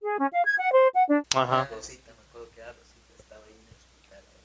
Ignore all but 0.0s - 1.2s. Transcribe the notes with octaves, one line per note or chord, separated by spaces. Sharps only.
G#4
C#4
F5
G#6
F#5
C5
F#5
D4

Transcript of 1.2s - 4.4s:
Ajá. Rosita, me acuerdo que era Rosita, estaba ahí en el hospital,